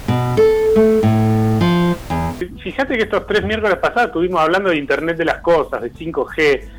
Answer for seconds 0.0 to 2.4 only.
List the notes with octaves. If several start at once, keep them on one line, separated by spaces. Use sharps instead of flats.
B2
A4
A3
A2
F3
E2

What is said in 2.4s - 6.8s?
eh, fíjate que estos tres miércoles pasados estuvimos hablando de Internet de las Cosas, de 5G,